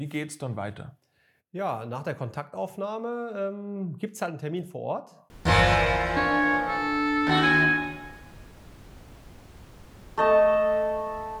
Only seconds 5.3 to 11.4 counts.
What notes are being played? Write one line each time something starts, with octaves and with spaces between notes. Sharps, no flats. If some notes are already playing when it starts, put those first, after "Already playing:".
G1 E2 A#2 E3 F3
D4 C#5
A4
D#2 F#4
G#5
A3 D#5 A5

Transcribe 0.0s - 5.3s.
Wie geht es dann weiter? Ja, nach der Kontaktaufnahme ähm, gibt es halt einen Termin vor Ort.